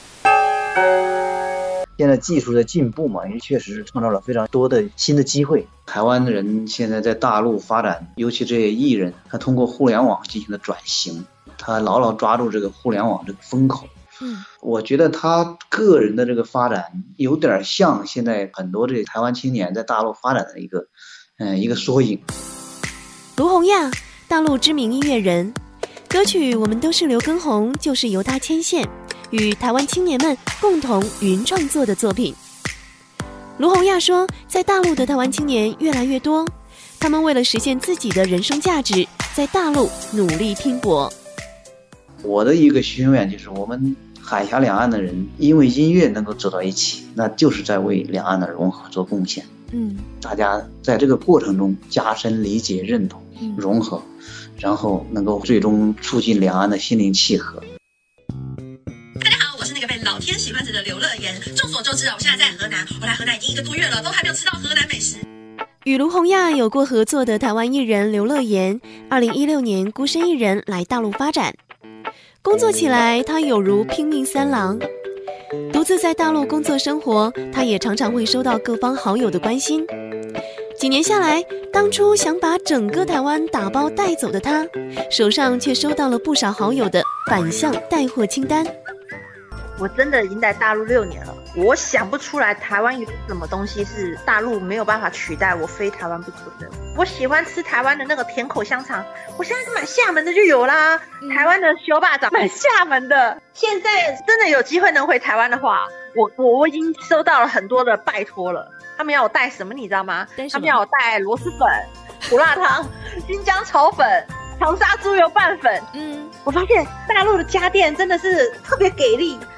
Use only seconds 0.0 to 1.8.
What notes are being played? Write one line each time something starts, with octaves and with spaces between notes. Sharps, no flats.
G#4 D5 G5 G#5 E7
F#3 F#5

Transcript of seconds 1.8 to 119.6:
现在技术的进步嘛，也确实是创造了非常多的新的机会。台湾的人现在在大陆发展，尤其这些艺人，他通过互联网进行了转型，他牢牢抓住这个互联网这个风口。嗯，我觉得他个人的这个发展有点像现在很多这台湾青年在大陆发展的一个，嗯，一个缩影。卢洪亚，大陆知名音乐人。歌曲《我们都是刘畊宏》就是由他牵线，与台湾青年们共同云创作的作品。卢洪亚说，在大陆的台湾青年越来越多，他们为了实现自己的人生价值，在大陆努力拼搏。我的一个心愿就是，我们海峡两岸的人因为音乐能够走到一起，那就是在为两岸的融合做贡献。嗯，大家在这个过程中加深理解、认同、融合。然后能够最终促进两岸的心灵契合。大家好，我是那个被老天喜欢着的刘乐言。众所周知啊，我现在在河南，我来河南已经一个多月了，都还没有吃到河南美食。与卢洪亚有过合作的台湾艺人刘乐言，二零一六年孤身一人来大陆发展，工作起来他有如拼命三郎。自在大陆工作生活，他也常常会收到各方好友的关心。几年下来，当初想把整个台湾打包带走的他，手上却收到了不少好友的反向带货清单。我真的已经在大陆六年了，我想不出来台湾有什么东西是大陆没有办法取代，我非台湾不可的。我喜欢吃台湾的那个甜口香肠，我现在买厦门的就有啦。台湾的烧肉粽买厦门的。现在真的有机会能回台湾的话，我我我已经收到了很多的拜托了。他们要我带什么，你知道吗？他们要我带螺蛳粉、胡辣汤、新疆炒粉、长沙猪油拌粉。嗯，我发现大陆的家电真的是特别给力、